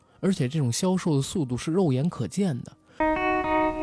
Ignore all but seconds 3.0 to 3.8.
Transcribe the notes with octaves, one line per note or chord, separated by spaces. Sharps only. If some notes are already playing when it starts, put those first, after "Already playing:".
Already playing: D#4
F#4
D#4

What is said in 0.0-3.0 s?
而且这种消瘦的速度是肉眼可见的，